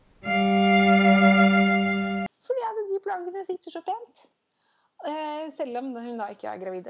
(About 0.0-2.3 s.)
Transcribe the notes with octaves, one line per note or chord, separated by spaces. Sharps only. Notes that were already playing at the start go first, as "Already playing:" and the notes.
G3 F5